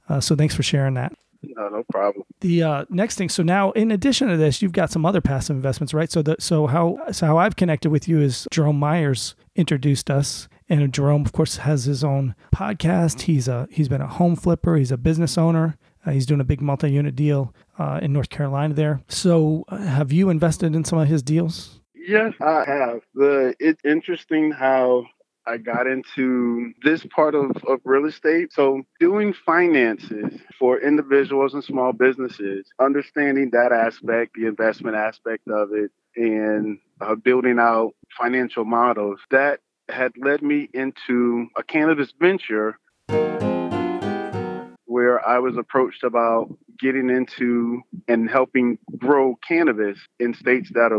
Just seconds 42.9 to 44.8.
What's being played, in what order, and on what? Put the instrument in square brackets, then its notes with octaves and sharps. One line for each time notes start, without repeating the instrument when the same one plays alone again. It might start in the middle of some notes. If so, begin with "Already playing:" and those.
[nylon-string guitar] D#3 F#3 A#3 D#4
F3 G#3 C4
F#3 B3 D4 F4
G#3 B3 E4 G4
D#3 F#3 B3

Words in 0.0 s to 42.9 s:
Uh, so thanks for sharing that. No, no problem. The uh, next thing, so now in addition to this, you've got some other passive investments, right? So the so how so how I've connected with you is Jerome Myers introduced us, and Jerome, of course, has his own podcast. He's a he's been a home flipper. He's a business owner. Uh, he's doing a big multi-unit deal uh, in North Carolina there. So, uh, have you invested in some of his deals? Yes, I have. The it's interesting how I got into this part of, of real estate. So, doing finances for individuals and small businesses, understanding that aspect, the investment aspect of it, and uh, building out financial models, that had led me into a cannabis venture